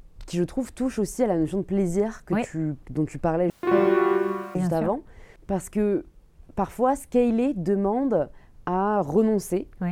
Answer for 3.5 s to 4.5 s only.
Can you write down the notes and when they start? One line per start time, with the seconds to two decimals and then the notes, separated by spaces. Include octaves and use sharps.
3.63 F4
3.67 F#4
3.71 G3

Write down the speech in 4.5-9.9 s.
juste avant. Parce que parfois, scaler demande à renoncer.